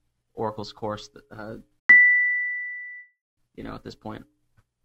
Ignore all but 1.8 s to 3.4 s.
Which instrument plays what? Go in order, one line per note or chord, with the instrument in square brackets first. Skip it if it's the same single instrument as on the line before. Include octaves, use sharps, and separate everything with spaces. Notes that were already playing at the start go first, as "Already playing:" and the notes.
[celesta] B6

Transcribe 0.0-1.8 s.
Oracle's course. Uh,